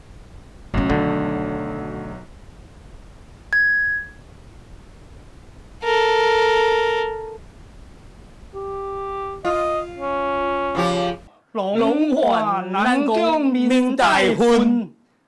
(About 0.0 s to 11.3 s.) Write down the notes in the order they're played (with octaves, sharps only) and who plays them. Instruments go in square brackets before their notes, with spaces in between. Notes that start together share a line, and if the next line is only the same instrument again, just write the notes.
[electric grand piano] B1 F#3 [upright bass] A3 C#4
[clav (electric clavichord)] D2 D3 [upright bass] D#3
[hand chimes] G#6
[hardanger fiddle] A4 A#4
[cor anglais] G4
[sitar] F4 [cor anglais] D#5
[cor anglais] C#4
[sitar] C#3 F3 G4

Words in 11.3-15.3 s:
龙华南疆明大分，